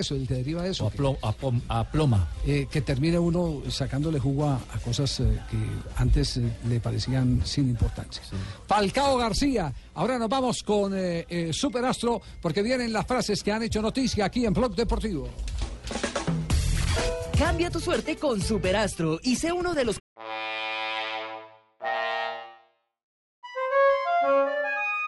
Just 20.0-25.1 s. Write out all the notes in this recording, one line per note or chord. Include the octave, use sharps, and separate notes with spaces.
A2
A#2 E5 G5 A#6
B5
C5
C#5
C6
F5
C#4
D5
G#5
D#6
D#6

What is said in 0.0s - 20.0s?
eso, el que deriva eso. Aploma. Eh, que termine uno sacándole jugo a, a cosas eh, que antes eh, le parecían sin importancia. Falcao García, ahora nos vamos con eh, eh, Superastro porque vienen las frases que han hecho noticia aquí en Blog Deportivo. Cambia tu suerte con Superastro y sé uno de los